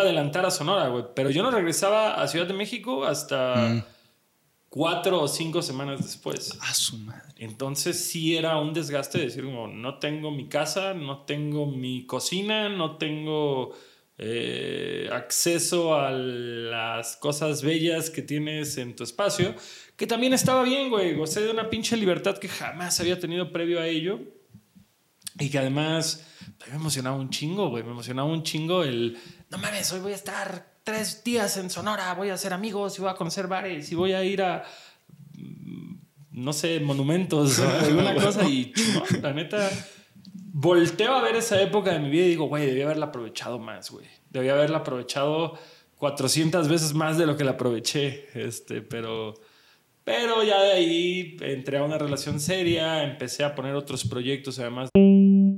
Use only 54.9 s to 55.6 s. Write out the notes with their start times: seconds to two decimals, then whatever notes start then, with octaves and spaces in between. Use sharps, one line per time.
54.95 G3